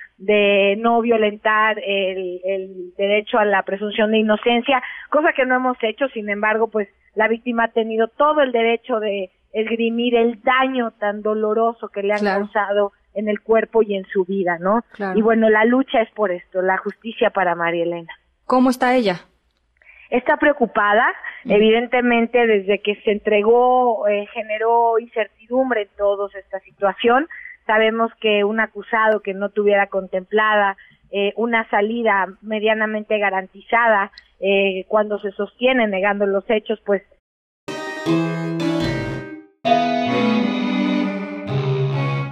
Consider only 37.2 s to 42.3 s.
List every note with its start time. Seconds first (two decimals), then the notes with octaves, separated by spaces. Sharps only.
37.68 D#4 G4 D#5 A#6
38.06 E3 G#4 C5
38.60 C#4 D4 E4 D5
38.80 G1 A2 C3 D#4 G4
39.65 D#3 B3 E4 G#4 E5 F5
40.06 B2 A3 C#4
40.39 G3 G#3 D4
41.47 C#2 G#2 C3 G#3 G4
41.93 B2 C#4